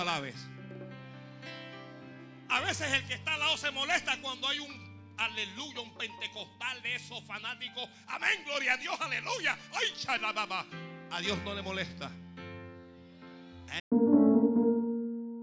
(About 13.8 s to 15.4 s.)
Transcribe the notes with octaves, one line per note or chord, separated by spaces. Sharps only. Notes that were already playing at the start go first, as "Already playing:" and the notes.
A#3
D4
A3 C#4
A#3
A#3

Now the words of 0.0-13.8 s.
alabes. A veces el que está al lado se molesta cuando hay un aleluya, un pentecostal de esos fanáticos. Amén, gloria a Dios, aleluya. Ay, chalababa. A Dios no le molesta. A